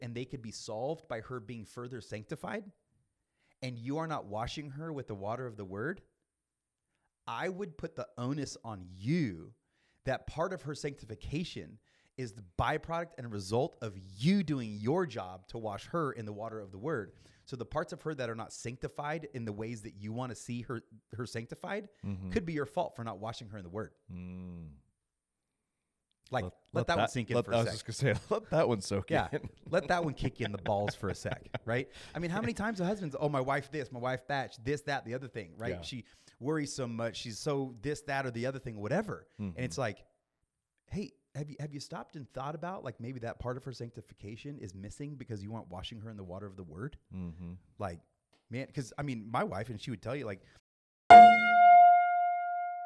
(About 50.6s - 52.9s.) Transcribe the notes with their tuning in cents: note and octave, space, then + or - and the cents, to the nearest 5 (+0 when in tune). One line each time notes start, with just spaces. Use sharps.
F5 +15